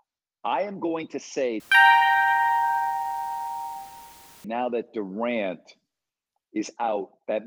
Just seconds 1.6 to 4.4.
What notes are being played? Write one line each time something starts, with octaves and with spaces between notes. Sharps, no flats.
G5 A#5